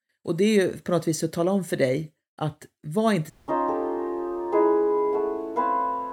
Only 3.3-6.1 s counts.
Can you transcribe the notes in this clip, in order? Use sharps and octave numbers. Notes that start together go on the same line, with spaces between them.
C#4 D#4 F4 C5
G4 A4
G#3 E4 G#4 B4
A3 F#5
C4 B4 C#5 F5